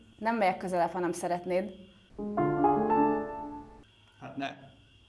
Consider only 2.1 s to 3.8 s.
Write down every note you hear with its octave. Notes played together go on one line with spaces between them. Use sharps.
G#3
D3 F4 F5
D4
G#4 G#5
A3
A4 A5
D4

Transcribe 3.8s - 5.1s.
Hát ne.